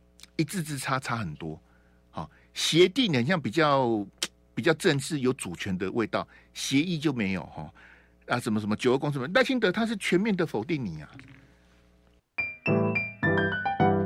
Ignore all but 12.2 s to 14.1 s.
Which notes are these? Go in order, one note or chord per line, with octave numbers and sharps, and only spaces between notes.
D7
A2 E3 G3 E7
D7
G2 E3 G3 A6
G6
F#6
G5
G2 E3 G3 F#5